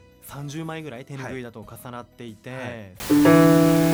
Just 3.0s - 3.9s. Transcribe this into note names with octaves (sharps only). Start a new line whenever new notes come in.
D3
E3